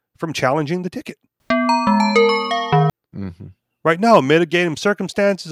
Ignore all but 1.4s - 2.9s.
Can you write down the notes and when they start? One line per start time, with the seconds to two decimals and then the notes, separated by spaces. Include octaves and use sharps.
1.50 B3
1.69 A#5
1.87 G#3
2.00 A5
2.16 A#4
2.29 C#6
2.51 F5
2.72 D#3